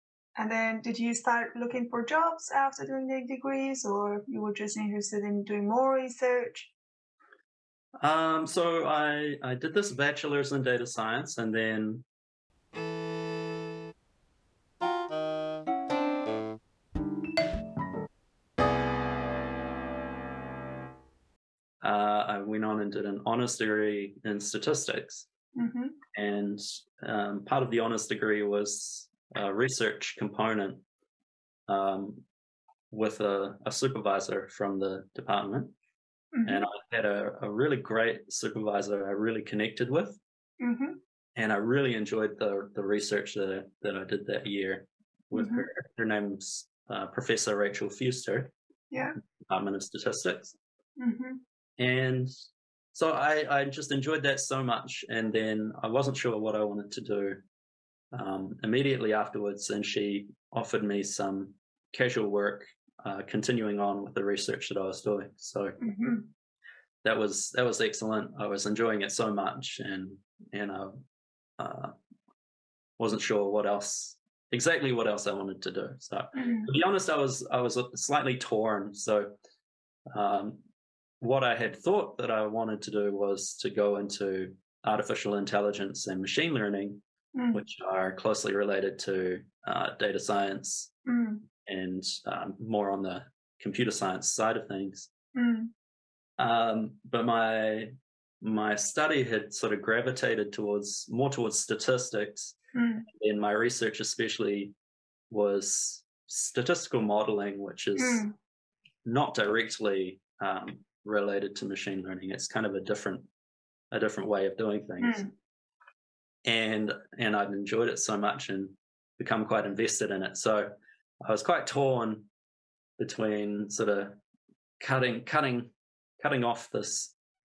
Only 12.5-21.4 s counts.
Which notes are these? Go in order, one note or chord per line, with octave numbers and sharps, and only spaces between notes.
E3 A4
F4 F#4 G5 A#5
D#3
C#4 E4 F#5
C4 D4 C5 D#5
A2
D3 G3 D#4 E4
E7
F1 D5 E5
A3
F#2 B5 A#6
D#1 A4
C2 B3 G#4 D5 D#6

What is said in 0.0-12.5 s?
and then did you start looking for jobs after doing the degrees, or you were just interested in doing more research? Um, so I I did this bachelor's in data science, and then